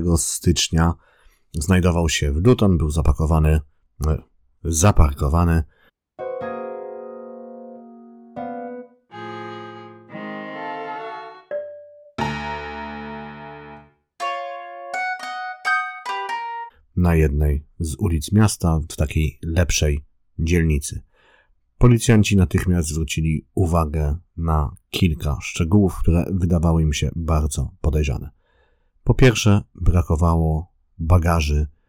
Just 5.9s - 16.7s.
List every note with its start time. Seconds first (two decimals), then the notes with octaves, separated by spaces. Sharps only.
6.19 F#4 B4 C5 D#5
6.41 A#3 G#4
8.36 B3 D5 F5
9.12 A2 F3 G#4
10.10 D#3 G#3 C4
10.55 A4 F5
10.97 F#4
11.51 D5
12.18 D2 A#5
14.20 F4 C#5
14.94 F#5
15.19 D#5 F#5
15.65 F#5 D#6 G6
16.06 G4 B4
16.29 A#4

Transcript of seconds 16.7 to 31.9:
na jednej z ulic miasta w takiej lepszej dzielnicy. Policjanci natychmiast zwrócili uwagę na kilka szczegółów, które wydawały im się bardzo podejrzane. Po pierwsze, brakowało bagaży